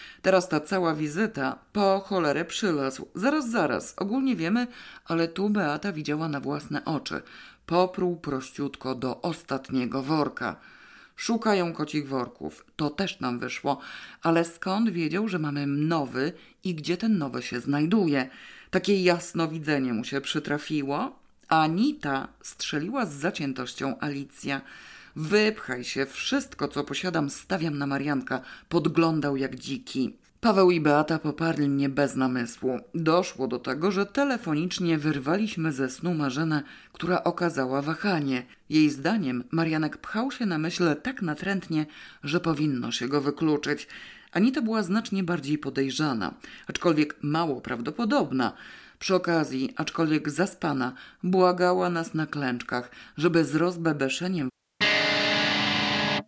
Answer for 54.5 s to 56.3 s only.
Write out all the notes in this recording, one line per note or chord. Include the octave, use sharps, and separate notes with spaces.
D3 G#3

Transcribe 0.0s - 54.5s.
Teraz ta cała wizyta po cholerę przylazł. Zaraz, zaraz. Ogólnie wiemy, ale tu Beata widziała na własne oczy. Popruł prościutko do ostatniego worka. Szukają kocich worków. To też nam wyszło. Ale skąd wiedział, że mamy nowy i gdzie ten nowy się znajduje? Takie jasnowidzenie mu się przytrafiło. Anita strzeliła z zaciętością Alicja. Wypchaj się, wszystko co posiadam stawiam na Marianka. Podglądał jak dziki. Paweł i Beata poparli mnie bez namysłu. Doszło do tego, że telefonicznie wyrwaliśmy ze snu Marzenę, która okazała wahanie. Jej zdaniem Marianek pchał się na myśl tak natrętnie, że powinno się go wykluczyć. Anita była znacznie bardziej podejrzana, aczkolwiek mało prawdopodobna. Przy okazji, aczkolwiek zaspana, błagała nas na klęczkach, żeby z rozbebeszeniem